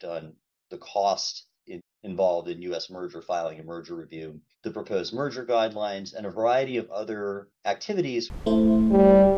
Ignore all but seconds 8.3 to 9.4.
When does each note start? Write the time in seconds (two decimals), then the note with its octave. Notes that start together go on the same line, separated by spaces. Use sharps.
8.46 A3 E4 C5
8.91 G3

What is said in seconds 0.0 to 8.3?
on the cost involved in U.S. merger filing and merger review, the proposed merger guidelines, and a variety of other activities